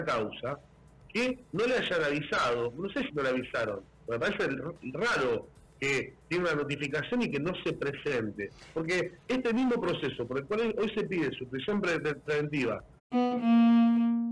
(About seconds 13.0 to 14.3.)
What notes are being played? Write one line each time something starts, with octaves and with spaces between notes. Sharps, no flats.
B3
A#3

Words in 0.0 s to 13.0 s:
causa, que no le hayan avisado, no sé si no le avisaron, me parece raro que tiene una notificación y que no se presente, porque este mismo proceso por el cual hoy se pide su prisión pre- pre- preventiva